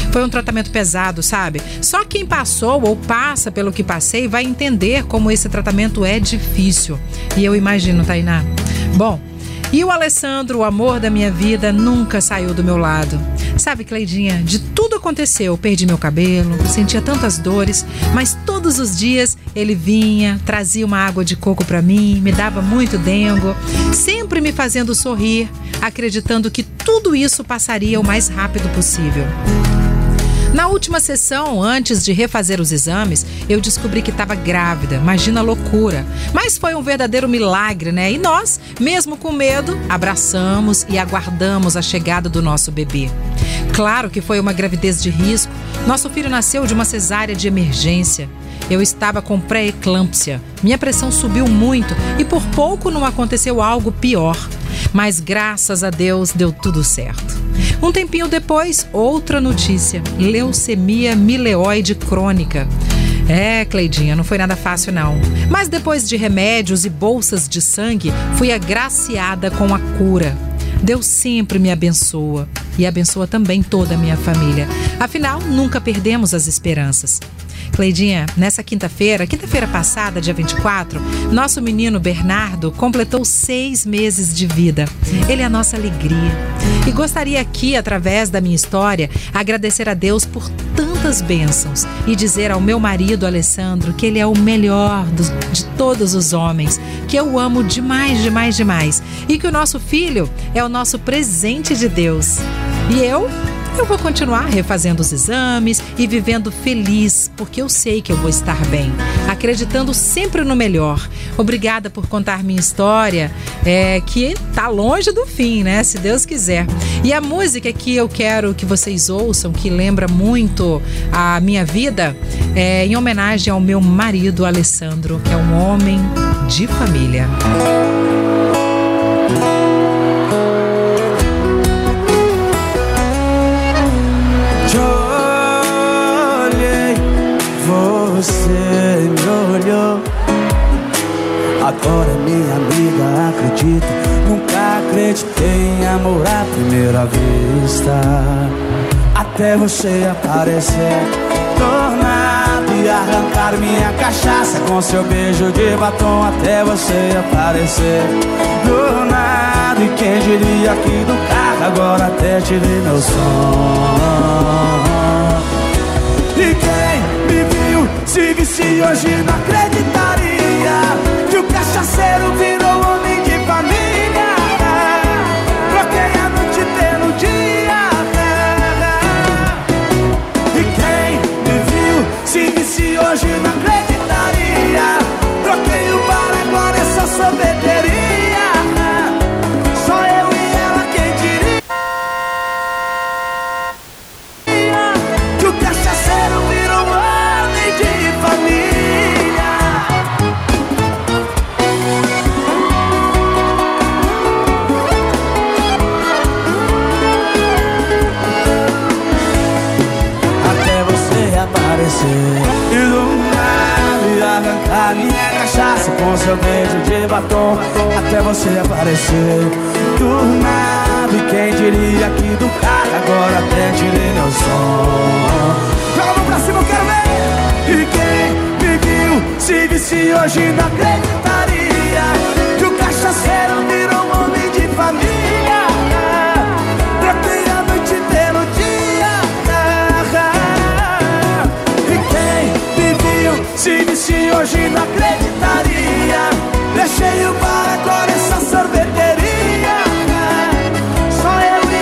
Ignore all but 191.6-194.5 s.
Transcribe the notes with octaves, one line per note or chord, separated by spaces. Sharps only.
C5 F5 A#5